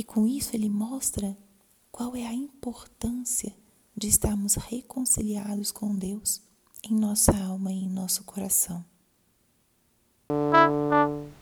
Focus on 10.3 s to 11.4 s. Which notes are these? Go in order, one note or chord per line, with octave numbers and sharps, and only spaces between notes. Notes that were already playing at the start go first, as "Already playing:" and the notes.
Already playing: D3
E4
D4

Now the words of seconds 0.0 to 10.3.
com isso ele mostra qual é a importância de estarmos reconciliados com Deus em nossa alma e em nosso coração.